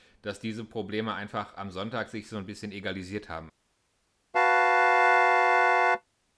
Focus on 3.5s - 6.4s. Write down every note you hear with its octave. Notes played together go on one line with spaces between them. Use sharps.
F#4 B4 F5 A5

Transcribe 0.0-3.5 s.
dass diese Probleme einfach am Sonntag sich so ein bisschen egalisiert haben.